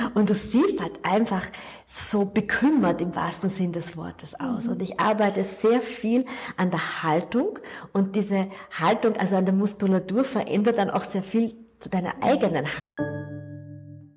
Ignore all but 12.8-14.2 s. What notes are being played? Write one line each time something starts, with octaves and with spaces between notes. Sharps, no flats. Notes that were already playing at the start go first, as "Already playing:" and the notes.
G#2 D3 D4 G#6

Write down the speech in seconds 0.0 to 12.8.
Und du siehst halt einfach so bekümmert im wahrsten Sinn des Wortes aus. Mhm. Und ich arbeite sehr viel an der Haltung und diese Haltung, also an der Muskulatur verändert dann auch sehr viel zu deiner eigenen